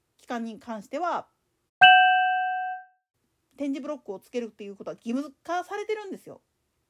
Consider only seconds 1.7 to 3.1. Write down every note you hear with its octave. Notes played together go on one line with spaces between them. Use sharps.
F#5 G6 E7 F#7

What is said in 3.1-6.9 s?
点字ブロックをつけるっていうことは義務化されてるんですよ。